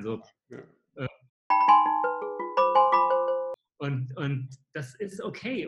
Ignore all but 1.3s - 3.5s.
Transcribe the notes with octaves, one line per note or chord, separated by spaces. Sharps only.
D#4 G5 B5
B5
D#4 G#5 C6
D#4
B4
G#4
F4
C5 B5 D6
C5 G#5 C6
F4 B5 D6
C5
C5